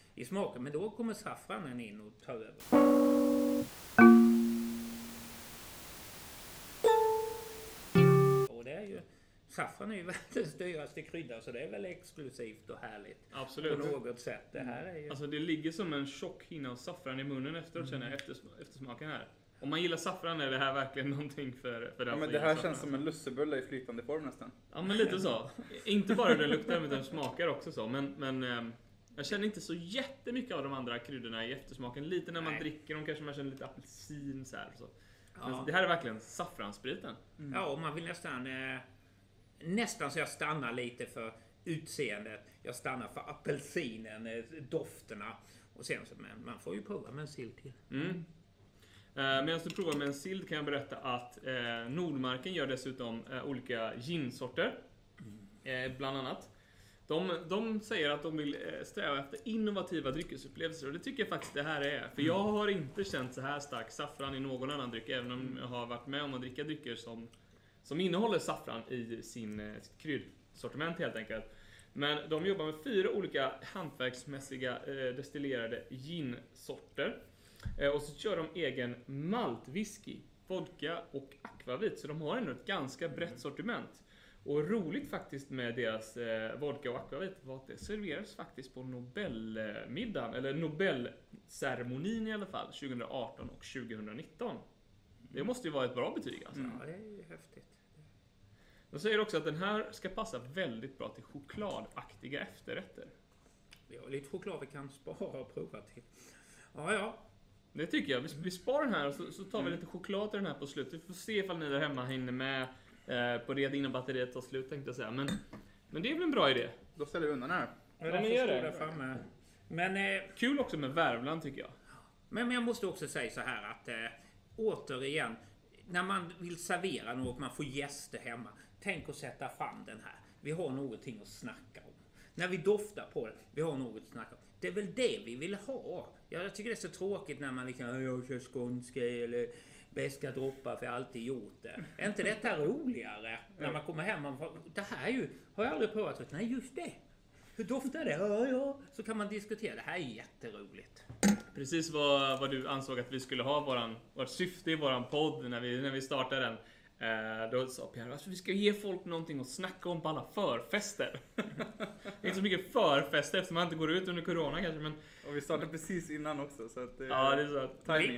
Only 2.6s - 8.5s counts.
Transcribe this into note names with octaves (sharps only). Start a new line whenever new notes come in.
B3 D4 B4 C#5
A#3 F4
A4 A#4 A5
C#3 F3 G4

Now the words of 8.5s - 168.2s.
Och det är ju, saffran är ju världens dyraste krydda så det är väl exklusivt och härligt. Absolut. På något sätt. Det här är ju... Alltså det ligger som en tjock hinna av saffran i munnen efteråt känner jag eftersm- eftersmaken här. Om man gillar saffran är det här verkligen någonting för, för den Ja, men det här saffran. känns som en lussebulle i flytande form nästan. Ja men lite så. Inte bara hur den luktar utan den smakar också så. Men, men ehm, jag känner inte så jättemycket av de andra kryddorna i eftersmaken. Lite när man Nej. dricker dem kanske man känner lite apelsin så här. Så. Ja. det här är verkligen saffransspriten. Ja, och man vill nästan... Eh, nästan så jag stannar lite för utseendet. Jag stannar för apelsinen, eh, dofterna. Och sen så, men man får ju prova med en sill till. Mm. Eh, Medan du provar med en sild kan jag berätta att eh, Nordmarken gör dessutom olika ginsorter. Eh, bland annat. De, de säger att de vill eh, sträva efter innovativa dryckesupplevelser och det tycker jag faktiskt det här är. För jag har inte känt så här stark saffran i någon annan dryck, även om jag har varit med om att dricka drycker som, som innehåller saffran i sin eh, kryddsortiment helt enkelt. Men de jobbar med fyra olika hantverksmässiga eh, destillerade ginsorter. Eh, och så kör de egen maltwhisky, vodka och akvavit. Så de har ändå ett ganska brett sortiment. Och roligt faktiskt med deras eh, vodka och akvavit var att det serverades faktiskt på Nobelmiddagen, eller Nobelceremonin i alla fall, 2018 och 2019. Det måste ju vara ett bra betyg alltså. Ja, det är ju häftigt. De säger också att den här ska passa väldigt bra till chokladaktiga efterrätter. Vi har lite choklad vi kan spara och prova till. Ja, ja. Det tycker jag. Vi, vi sparar den här och så, så tar vi lite choklad till den här på slutet. Vi får se ifall ni där hemma hinner med eh, på det innan batteriet tar slut tänkte jag säga. Men, men det är väl en bra idé. Då ställer vi undan den här. ja den men gör det. framme. Men, eh, Kul också med Värmland tycker jag. men, men jag måste också säga så här att eh, återigen, när man vill servera något, man får gäster hemma. Tänk att sätta fram den här. Vi har någonting att snacka om. När vi doftar på det, vi har något att snacka om. Det är väl det vi vill ha. Ja, Jag tycker det är så tråkigt när man liksom, "Ja, jag kör skånska eller beska droppar för jag har alltid gjort det. Är inte detta roligare? När man kommer hem och får, det här är ju, har jag aldrig provat. Nej, just det. Hur doftar det? Ja, ja. Så kan man diskutera. Det här är jätteroligt. Precis vad, vad du ansåg att vi skulle ha våran, vårt syfte i våran podd när vi, när vi startade den. Eh, då sa Pierre alltså, vi ska ge folk någonting att snacka om på alla förfester. det är inte så mycket förfester eftersom man inte går ut under corona kanske, men Och vi startade precis innan också så att det, ja, det är så att, Vi,